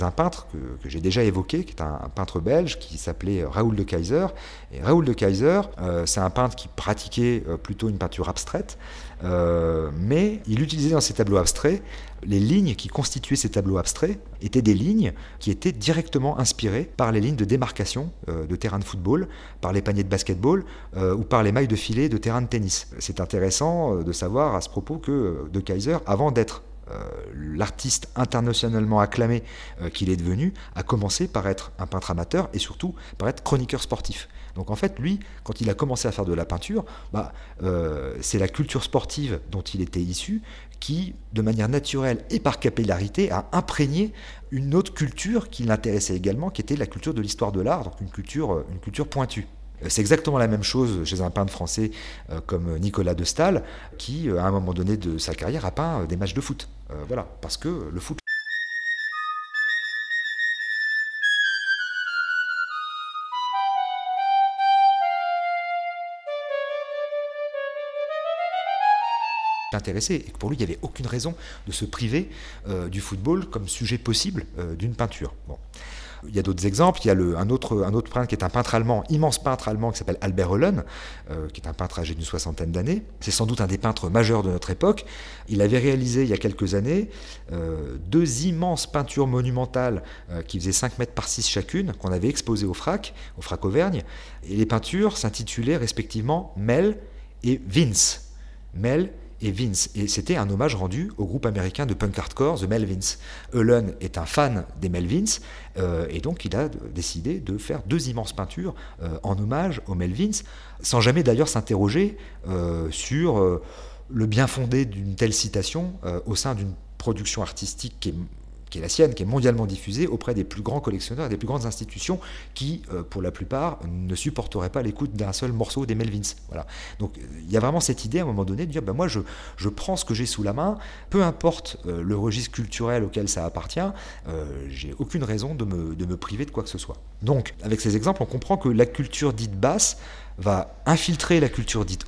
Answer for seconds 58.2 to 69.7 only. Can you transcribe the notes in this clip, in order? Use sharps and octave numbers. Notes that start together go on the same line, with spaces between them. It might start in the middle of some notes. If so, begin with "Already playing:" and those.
A6
A#6
A#6
A#6
A6
D#6
A6
A#6
A6
A#6
A6
A#6
A6
G#6
G6
G6
F#6
F#6
F6
F#6
F6
D#6
B5
G5
F#5
G5
G5
F5
D5
C#5
D5
D5
D5
D5
C#5
D5
D5
D#5
E5
F5
F#5
G5
G#5
A#5
A5
A5